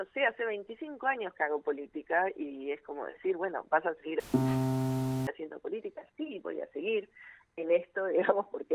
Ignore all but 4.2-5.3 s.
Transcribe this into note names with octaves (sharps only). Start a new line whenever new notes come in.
C3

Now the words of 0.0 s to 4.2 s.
sé, hace 25 años que hago política, y es como decir, bueno, ¿vas a seguir